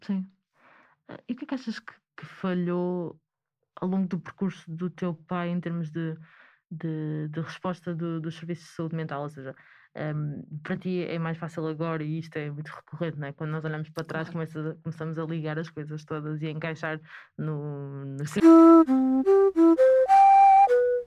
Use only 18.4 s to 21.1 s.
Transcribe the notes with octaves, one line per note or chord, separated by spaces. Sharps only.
E4
C4
G4
E4
C5
G5
B4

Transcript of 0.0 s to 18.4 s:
Sim. Ah, E o que é que achas que, que falhou ao longo do percurso do teu pai em termos de, de, de resposta do- dos serviços de saúde mental? Ou seja, hum, para ti é mais fácil agora e isto é muito recorrente, não é? Quando nós olhamos para trás, começa- começamos a ligar as coisas todas e a encaixar no- nos Sim.